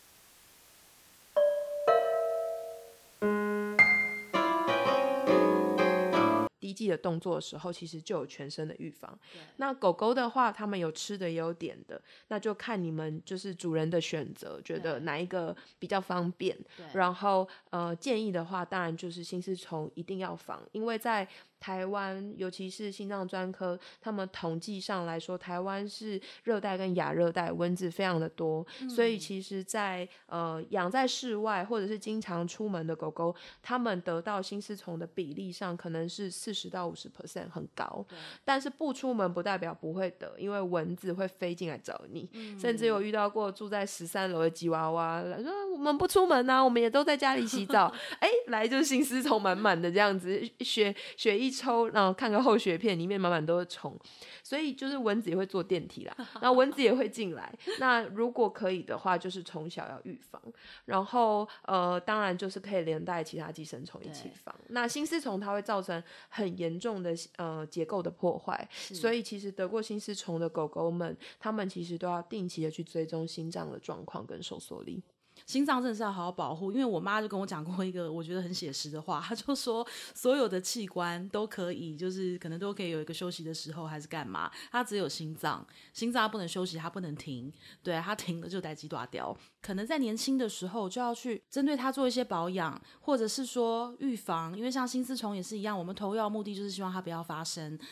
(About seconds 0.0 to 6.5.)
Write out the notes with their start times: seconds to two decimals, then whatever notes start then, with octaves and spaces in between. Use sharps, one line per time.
1.37 D5
1.88 A#4 C#5 E5 F5
3.22 G#3
3.79 C7
4.33 E4 F4 D5 F5
4.68 C#4 B4 D#5 G5
4.85 C4 C#4 D#5
5.27 G#2 F#3 B3 G#4
5.78 F#3 G#4 C5 G5
6.13 A2 A#3 D4 E4